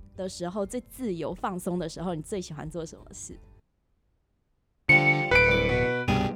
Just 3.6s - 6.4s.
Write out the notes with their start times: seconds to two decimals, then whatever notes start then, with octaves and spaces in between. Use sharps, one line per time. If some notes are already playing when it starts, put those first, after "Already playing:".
4.89 D3 F3 G3 C#7
5.31 D1 B4 D7
5.48 C2 D6
5.69 B2
6.08 C2 G2 B2 G3 G#4 G#5